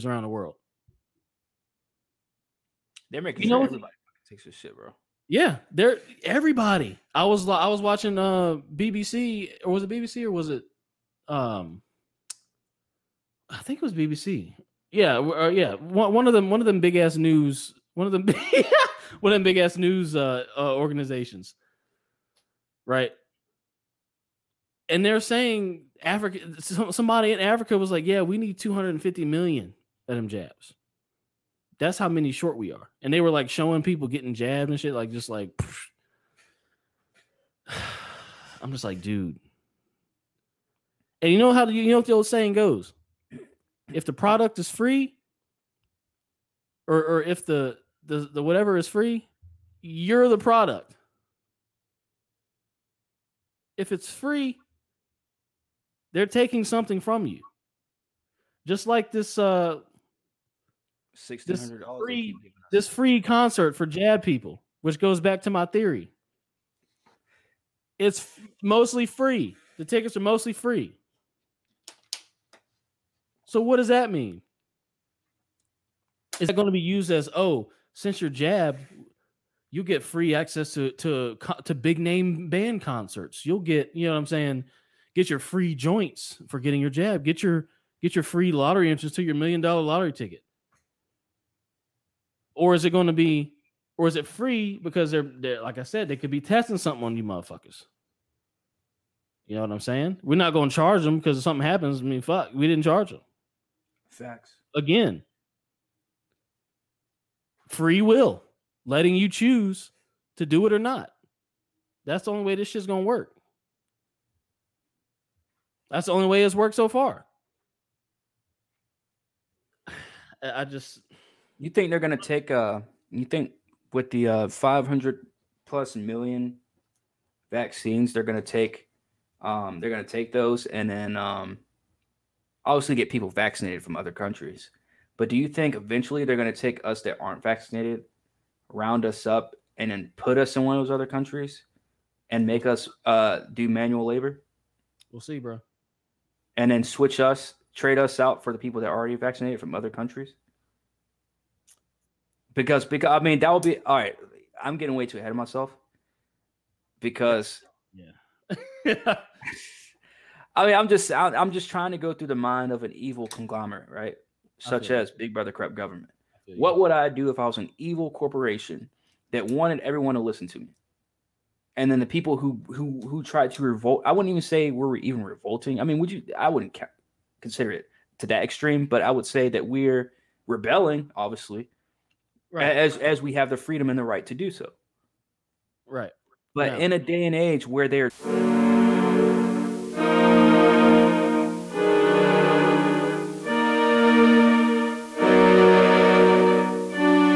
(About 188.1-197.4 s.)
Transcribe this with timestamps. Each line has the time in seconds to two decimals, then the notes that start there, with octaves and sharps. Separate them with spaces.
188.24 D3 F#3 A#3
189.98 F3 A#3 D#4 A#4
191.72 D#3 F#3 D4 G#4 B4
193.46 A#3 D#4 A#4 D5
195.19 F#3 B3 D#4 A#4 D5
196.93 F#3 D4 F#4 D5